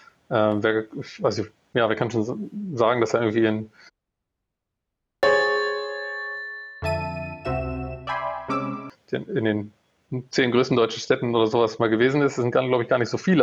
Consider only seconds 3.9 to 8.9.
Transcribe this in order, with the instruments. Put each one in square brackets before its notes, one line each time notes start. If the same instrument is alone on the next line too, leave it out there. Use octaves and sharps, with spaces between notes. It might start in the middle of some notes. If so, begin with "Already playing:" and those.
[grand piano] G#4 C5 C#5 [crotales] A6
[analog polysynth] F2 D3 E5 A5 D#7
C#2 C3 C4 F#4 E5 E7
D5 E5 G5 G#5 B5 C6
C3 G#3 C#4 D6 E6